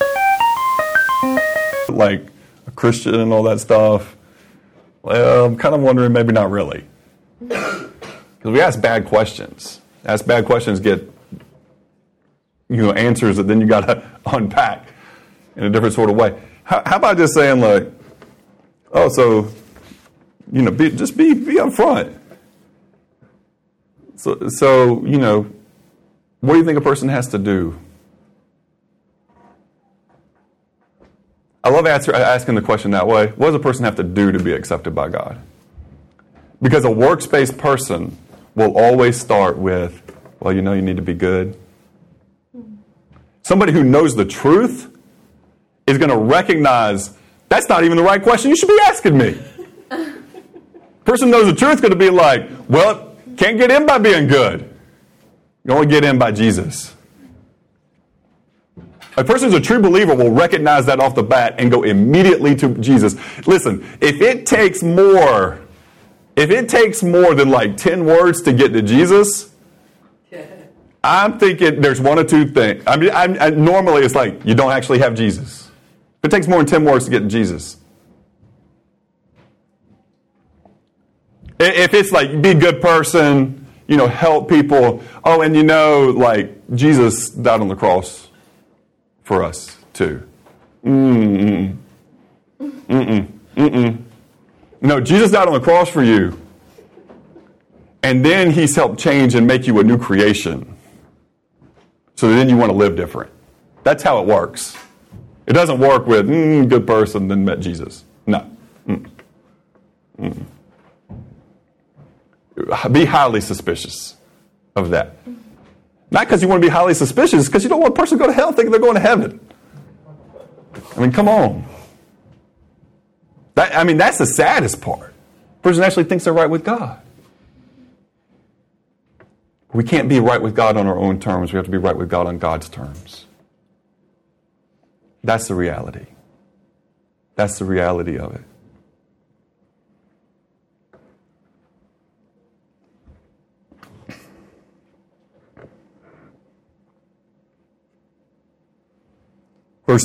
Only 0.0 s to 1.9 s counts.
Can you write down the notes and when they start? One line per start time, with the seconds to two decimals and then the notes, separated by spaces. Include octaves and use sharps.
0.01 C#5
0.16 G5
0.40 A#5
0.57 C6
0.79 D#5
0.95 G6
1.09 C6
1.23 C4
1.37 D#5
1.56 D#5
1.73 C#5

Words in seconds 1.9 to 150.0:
like, a Christian and all that stuff? Well, I'm kind of wondering, maybe not really. Because we ask bad questions. Ask bad questions, get, you know, answers that then you got to unpack in a different sort of way. How, how, about just saying, like, oh, so, you know, be, just be, be upfront so, so, you know, what do you think a person has to do? I love answer, asking the question that way. What does a person have to do to be accepted by God? Because a workspace person will always start with, well, you know, you need to be good. Somebody who knows the truth is going to recognize that's not even the right question you should be asking me. person knows the truth is going to be like, well, can't get in by being good. You only get in by Jesus. A person who's a true believer will recognize that off the bat and go immediately to Jesus. Listen, if it takes more, if it takes more than like 10 words to get to Jesus, I'm thinking there's one or two things. I mean, I'm, I, normally it's like you don't actually have Jesus. If it takes more than 10 words to get to Jesus, If it's like, be a good person, you know, help people. Oh, and you know, like, Jesus died on the cross for us too. Mm-mm. Mm-mm. Mm-mm. No, Jesus died on the cross for you. And then he's helped change and make you a new creation. So then you want to live different. That's how it works. It doesn't work with, mm, good person, then met Jesus. No. Mm. Mm be highly suspicious of that. Not because you want to be highly suspicious, because you don't want a person to go to hell thinking they're going to heaven. I mean, come on. That, I mean, that's the saddest part. The person actually thinks they're right with God. We can't be right with God on our own terms. We have to be right with God on God's terms. That's the reality. That's the reality of it. Verse